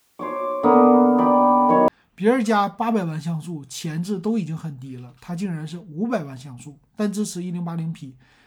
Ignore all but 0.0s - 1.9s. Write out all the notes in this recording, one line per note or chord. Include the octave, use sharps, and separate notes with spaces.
C5 C#5 D6
D3 A#3 B3
D5 G5 B5
D#3 F#3 C#5